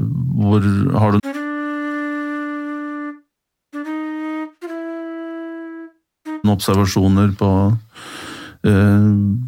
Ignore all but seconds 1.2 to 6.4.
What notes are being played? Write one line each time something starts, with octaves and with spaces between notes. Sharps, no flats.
C#4
D4
D4
D#4
F4
E4
D#4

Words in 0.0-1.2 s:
Hvor Har du